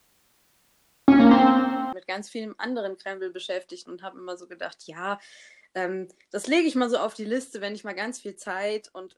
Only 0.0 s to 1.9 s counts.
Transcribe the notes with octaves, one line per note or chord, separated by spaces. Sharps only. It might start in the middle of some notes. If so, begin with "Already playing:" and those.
C#4
A#3
C4